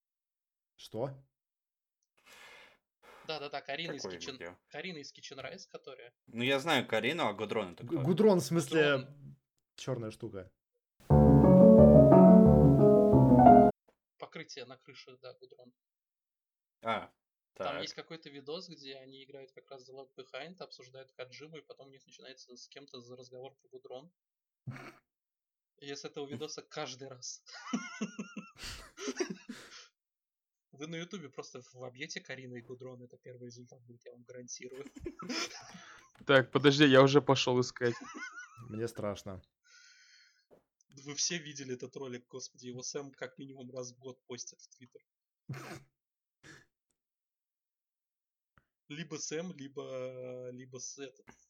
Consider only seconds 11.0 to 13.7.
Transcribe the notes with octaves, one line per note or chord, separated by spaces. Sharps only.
D2
C#3
F#3 C#5
A3 C#5
D2 D5
C#3 D#5
F#3 E5
A3
D2
C#3
G#3
B3
C2
B2
F#5
G#3 F5